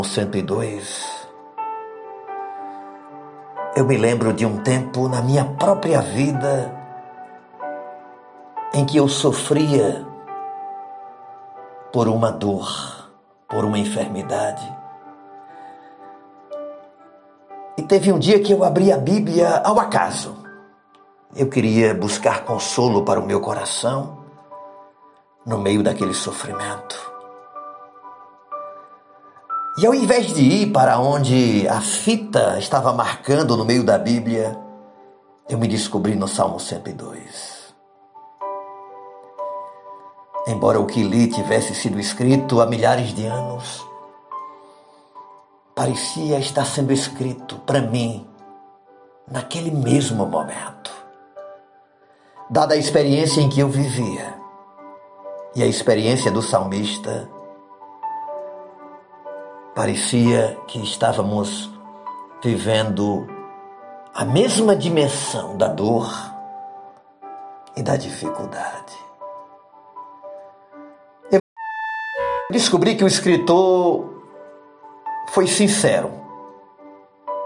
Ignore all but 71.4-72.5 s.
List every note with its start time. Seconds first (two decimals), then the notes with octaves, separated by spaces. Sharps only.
71.59 A5
72.14 B4 C#5